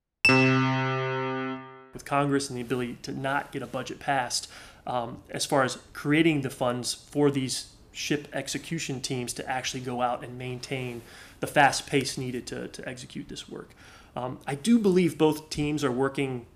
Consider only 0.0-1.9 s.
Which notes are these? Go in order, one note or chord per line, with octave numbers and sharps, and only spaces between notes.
C3 E7